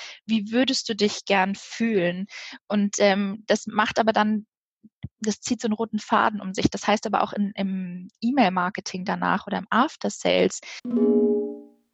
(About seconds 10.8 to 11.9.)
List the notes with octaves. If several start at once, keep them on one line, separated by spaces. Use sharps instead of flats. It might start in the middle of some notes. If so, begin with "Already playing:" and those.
B3
A#3
G#4
D4